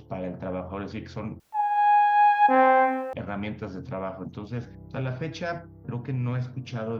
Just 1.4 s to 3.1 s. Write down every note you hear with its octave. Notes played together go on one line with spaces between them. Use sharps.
G#5
C4